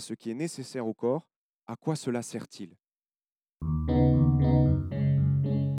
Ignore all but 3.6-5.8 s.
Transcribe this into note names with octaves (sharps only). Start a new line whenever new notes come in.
D#2
C#3 B3 D#4
D#2
C#3 B3 D#4
F#2
C#3 G#3 C#4
F#2
C#3 G#3 C#4